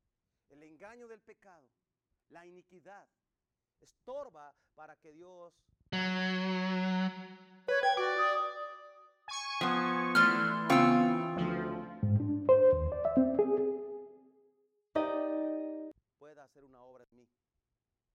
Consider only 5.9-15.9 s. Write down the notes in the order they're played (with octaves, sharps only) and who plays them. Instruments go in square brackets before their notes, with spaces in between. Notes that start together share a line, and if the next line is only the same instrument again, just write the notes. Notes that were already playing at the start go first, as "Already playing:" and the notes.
[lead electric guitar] F#3
[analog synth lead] B4 [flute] C#5
[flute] G5 [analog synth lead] G#6
[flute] F#4 [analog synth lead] D5
[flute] D#6
[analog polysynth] G#5 C#6
[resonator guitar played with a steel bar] F3 B3
[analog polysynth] E3 [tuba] A3 [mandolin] D4 C6 F6
[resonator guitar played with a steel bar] C#3 C4 F4 [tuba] B3 [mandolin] C#6 E6
[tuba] D2 [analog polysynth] F3
[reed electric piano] G#2
D4
C5
D#2
D5
E5
C4
G#4
[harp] D#4 G4 D5 D#5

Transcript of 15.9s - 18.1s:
pueda hacer una obra en mí.